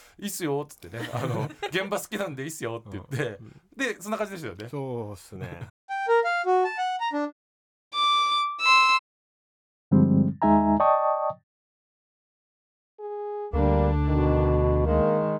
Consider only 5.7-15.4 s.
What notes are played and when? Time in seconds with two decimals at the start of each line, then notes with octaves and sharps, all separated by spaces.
5.90 G5
6.08 A#4
6.24 F5
6.46 F#4
6.64 A5
6.78 F#5
7.00 A#5
7.13 D4
7.94 D6
8.61 C6 E6
9.91 G2 D3 F3 G3 G#3 C4
10.42 D#2 G#3 D#4 E5 G#5 A#5
10.80 D5 D#5 G5 A5 C#6 D#6
13.00 G#4
13.53 D2 D3 G3 A#3 D4
14.08 B2 D#3
14.86 D#3 G#3 A#3